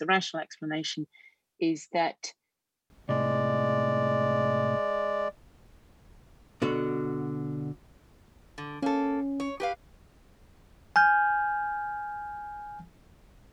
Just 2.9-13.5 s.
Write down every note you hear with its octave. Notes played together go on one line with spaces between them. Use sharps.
A2 C3 G#3 D5
B2 D3 F#4
D3
A#3 C#4 A4
C#5
G4 B4 F5
G#5 F6 G6